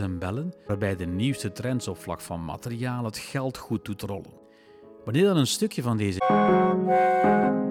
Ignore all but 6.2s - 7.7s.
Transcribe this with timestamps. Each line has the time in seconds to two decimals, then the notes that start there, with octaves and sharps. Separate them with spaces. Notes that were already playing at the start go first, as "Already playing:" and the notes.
Already playing: C5 F#5 C#6
6.30 G#3
6.48 F#3
6.86 F#4 C5 F#5
7.24 G#3
7.43 C4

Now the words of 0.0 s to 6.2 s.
en bellen, waarbij de nieuwste trends op vlak van materiaal het geld goed doet rollen. Wanneer dan een stukje van deze